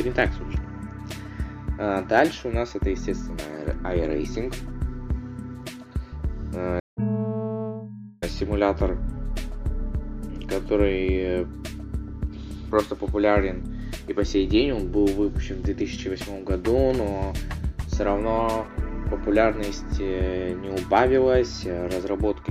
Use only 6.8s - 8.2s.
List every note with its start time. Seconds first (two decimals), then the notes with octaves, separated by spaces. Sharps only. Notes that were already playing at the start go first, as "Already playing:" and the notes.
6.98 A#2 G#3 A3